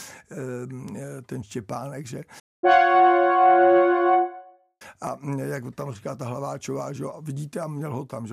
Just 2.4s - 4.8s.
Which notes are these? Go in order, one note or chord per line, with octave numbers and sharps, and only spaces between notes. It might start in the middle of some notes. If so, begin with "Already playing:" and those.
F4 C#5 F#5